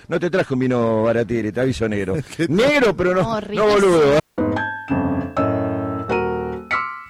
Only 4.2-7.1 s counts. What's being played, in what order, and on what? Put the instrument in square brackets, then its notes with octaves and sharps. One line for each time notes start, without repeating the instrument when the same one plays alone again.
[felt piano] F1 G#2 B3
A5 G6 G#6
G1 F2 C#3 E7
F#2 A2 C#5 D#5 E6
D#1 F#4 A#4 D#7
C6 D6 E6 F6 B6 C#7